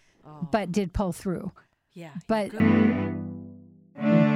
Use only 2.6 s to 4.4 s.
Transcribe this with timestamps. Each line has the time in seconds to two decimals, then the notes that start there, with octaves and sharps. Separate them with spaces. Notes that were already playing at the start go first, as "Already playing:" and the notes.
Already playing: G2 E3 A3 B3
3.98 D3 A3 D4
4.11 E3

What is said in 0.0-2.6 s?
Oh. but did pull through. Yeah. But good.